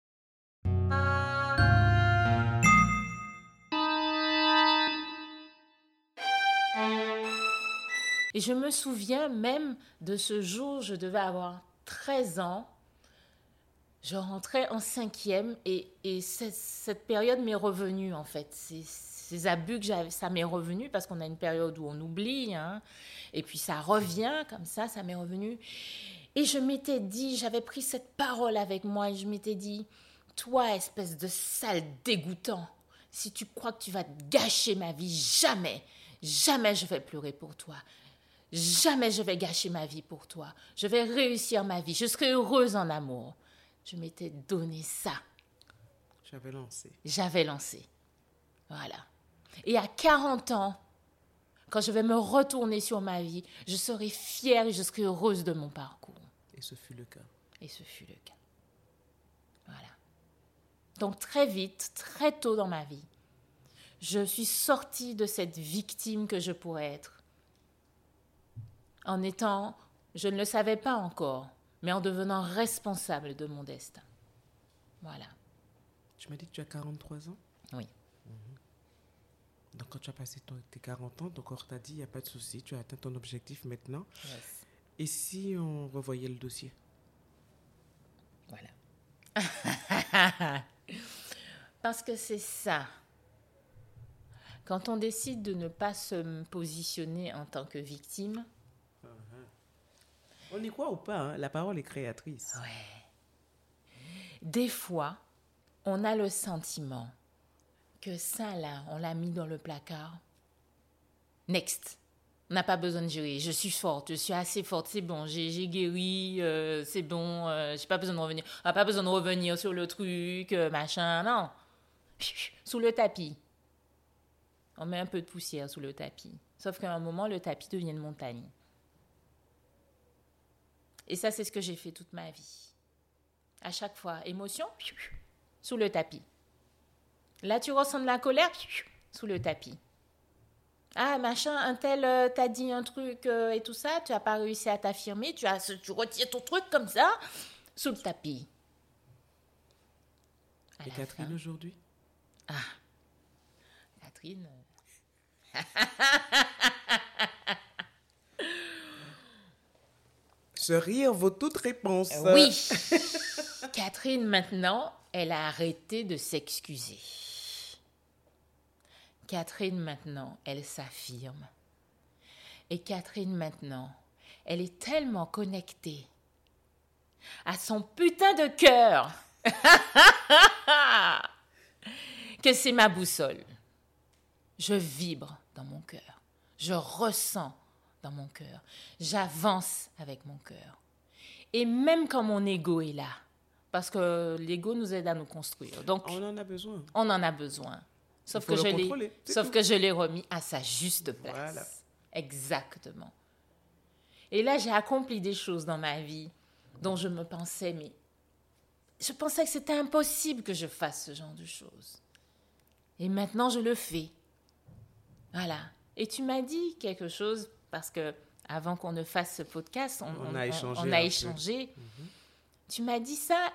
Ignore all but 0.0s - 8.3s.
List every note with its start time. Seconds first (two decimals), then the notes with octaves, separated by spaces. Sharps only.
0.65 F#2 B2
0.91 C#4
1.58 D2 G#2 C3 F4 G6
2.25 A#2
2.63 A#1 F3 G#3 D#6 C7 E7
3.72 D#4 A5 B5
6.22 G5
6.76 A3
7.25 E6
7.92 B6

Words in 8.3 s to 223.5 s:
Et je me souviens même de ce jour, je devais avoir 13 ans. Je rentrais en cinquième et, et cette, cette période m'est revenue en fait. Ces, ces abus que j'avais, ça m'est revenu parce qu'on a une période où on oublie. hein. et puis ça revient comme ça, ça m'est revenu. Et je m'étais dit, j'avais pris cette parole avec moi et je m'étais dit, toi espèce de sale dégoûtant, si tu crois que tu vas gâcher ma vie, jamais, jamais je vais pleurer pour toi. Jamais je vais gâcher ma vie pour toi. Je vais réussir ma vie. Je serai heureuse en amour. Je m'étais donné ça. J'avais lancé. J'avais lancé. Voilà. Et à 40 ans, quand je vais me retourner sur ma vie, je serai fière et je serai heureuse de mon parcours. Et ce fut le cas. Et ce fut le cas. Voilà. Donc très vite, très tôt dans ma vie, je suis sortie de cette victime que je pourrais être. En étant, je ne le savais pas encore, mais en devenant responsable de mon destin. Voilà. Tu m'as dit que tu as 43 ans? Oui. Donc quand tu as passé ton- tes 40 ans, ton corps t'a dit, il n'y a pas de souci, tu as atteint ton objectif maintenant. Yes. Et si on revoyait le dossier? Voilà. Parce que c'est ça. Quand on décide de ne pas se positionner en tant que victime, On y croit ou pas hein? La parole est créatrice. ouais. Des fois, on a le sentiment que ça là, on l'a mis dans le placard. Next. On n'a pas besoin de gérer. Je suis forte, je suis assez forte, c'est bon, j'ai guéri, euh, c'est bon, euh, j'ai pas besoin de revenir. On n'a pas besoin de revenir sur le truc, euh, machin, non. Sous le tapis. On met un peu de poussière sous le tapis. Sauf qu'à un moment, le tapis devient une montagne. Et ça, c'est ce que j'ai fait toute ma vie. À chaque fois, émotion, sous le tapis. Là, tu ressens de la colère, sous le tapis. Ah, machin, un tel euh, t'a dit un truc euh, et tout ça, tu n'as pas réussi à t'affirmer, tu, as, tu retires ton truc comme ça, sous le tapis. À Et Catherine aujourd'hui? Catherine. euh, Ce rire vaut toute réponse. Oui. Catherine, maintenant, elle a arrêté de s'excuser. Catherine, maintenant, elle s'affirme. Et Catherine, maintenant, elle est tellement connectée à son putain de cœur que c'est ma boussole. Je vibre dans mon cœur. Je ressens dans mon cœur. J'avance avec mon cœur. Et même quand mon ego est là, parce que l'ego nous aide à nous construire. Donc, On en a besoin. on en a besoin. Sauf que je l'ai, sauf tout. que je l'ai remis à sa juste place. Voilà. Exactement. Et là, j'ai accompli des choses dans ma vie dont je me pensais, mais je pensais que c'était impossible que je fasse ce genre de choses. Et maintenant, je le fais. Voilà. Et tu m'as dit quelque chose parce que avant qu'on ne fasse ce podcast, on, On a échangé on échangé. Tu m'as dit ça